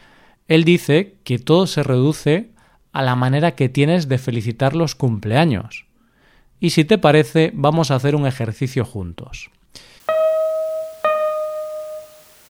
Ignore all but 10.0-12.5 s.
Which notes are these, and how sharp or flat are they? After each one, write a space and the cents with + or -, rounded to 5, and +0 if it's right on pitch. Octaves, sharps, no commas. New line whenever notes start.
D#5 +35
D#5 -15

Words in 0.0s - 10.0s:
Él dice que todo se reduce a la manera que tienes de felicitar los cumpleaños. Y si te parece, vamos a hacer un ejercicio juntos.